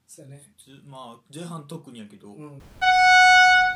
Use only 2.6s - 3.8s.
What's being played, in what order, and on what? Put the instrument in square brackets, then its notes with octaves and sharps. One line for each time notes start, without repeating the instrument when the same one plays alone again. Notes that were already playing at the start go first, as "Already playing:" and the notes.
[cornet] F#5